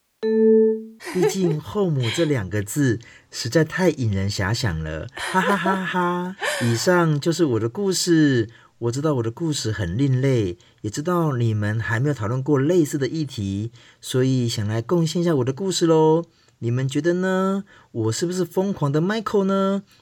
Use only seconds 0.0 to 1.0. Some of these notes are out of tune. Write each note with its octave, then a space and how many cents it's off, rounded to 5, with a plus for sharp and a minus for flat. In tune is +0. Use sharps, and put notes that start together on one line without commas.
A3 +25 A4 +0